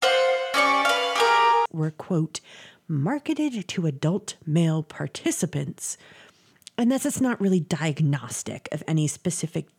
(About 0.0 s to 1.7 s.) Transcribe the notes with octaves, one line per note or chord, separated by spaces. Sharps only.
F4 C5 F#5
C#4 G4 D5 C#6
B4 F5
G4 G#4 A#4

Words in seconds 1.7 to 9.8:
were, quote, marketed to adult male participants and this is not really diagnostic of any specific